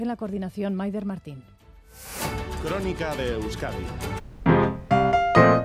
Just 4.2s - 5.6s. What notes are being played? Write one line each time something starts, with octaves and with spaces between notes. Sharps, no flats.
F2 C3 F3 G#3
C2 F5
F5
A#2 F3 A3 C4 D#5